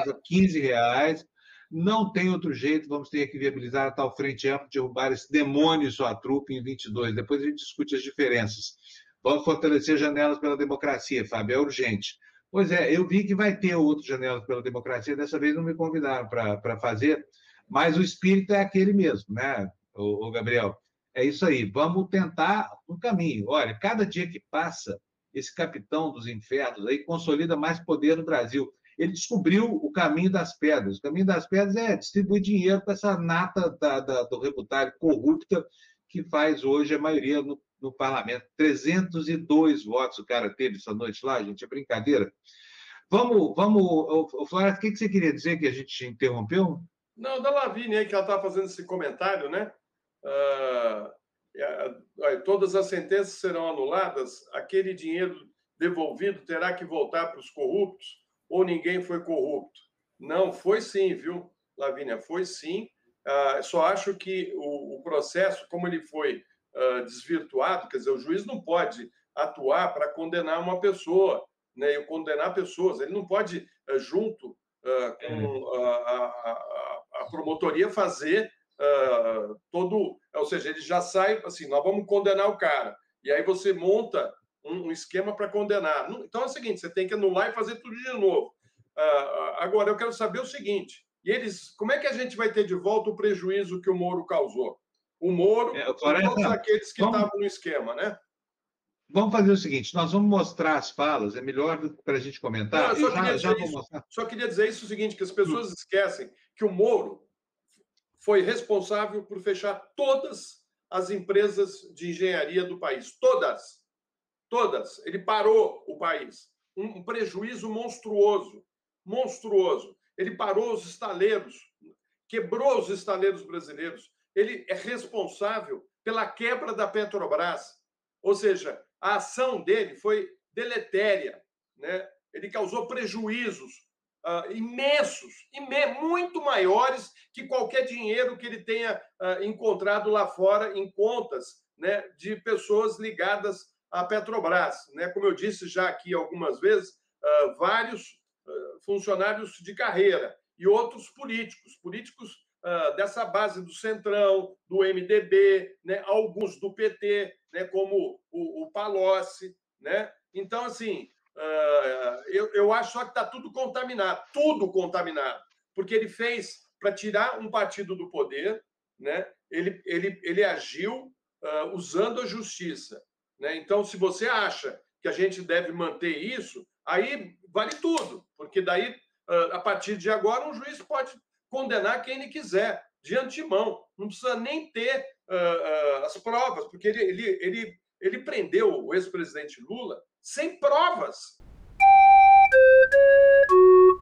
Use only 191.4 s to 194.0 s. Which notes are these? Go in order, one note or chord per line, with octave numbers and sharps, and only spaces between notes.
G5
C5
C#5
F#4